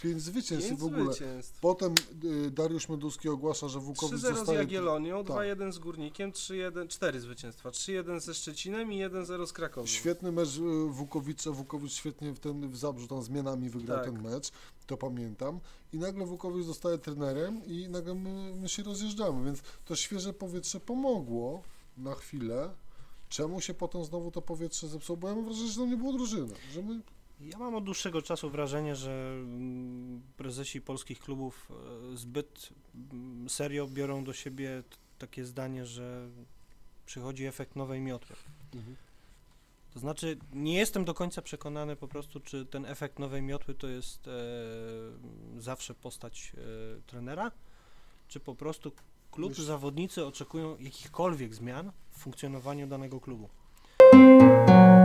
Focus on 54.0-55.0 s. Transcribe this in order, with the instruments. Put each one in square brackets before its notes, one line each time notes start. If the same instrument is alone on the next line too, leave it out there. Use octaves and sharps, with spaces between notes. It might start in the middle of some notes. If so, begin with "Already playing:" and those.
Already playing: [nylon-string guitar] C5
C4
A#2
F#3